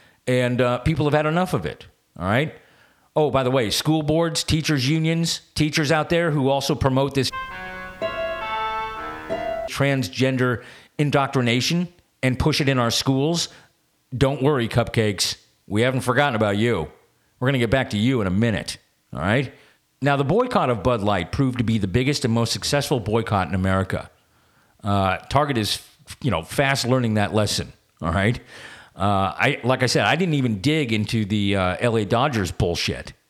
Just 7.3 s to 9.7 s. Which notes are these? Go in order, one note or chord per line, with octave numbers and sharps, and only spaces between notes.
C5
F#3
F4 C5 C#5 E5
A3 A4
D#2
E5 F5